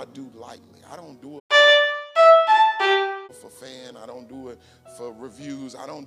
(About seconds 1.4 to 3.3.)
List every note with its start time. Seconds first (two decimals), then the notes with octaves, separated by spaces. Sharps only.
1.51 D5
2.16 E5
2.47 A5
2.80 G4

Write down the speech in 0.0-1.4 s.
do lightly. I don't do